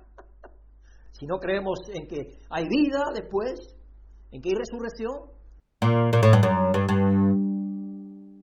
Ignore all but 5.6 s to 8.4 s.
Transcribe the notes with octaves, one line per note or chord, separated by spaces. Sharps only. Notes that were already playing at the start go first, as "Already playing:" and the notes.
A#2
A#2
A2
G2
F#2
G2
G2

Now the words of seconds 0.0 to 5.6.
si no creemos en que hay vida después, en que hay resurrección,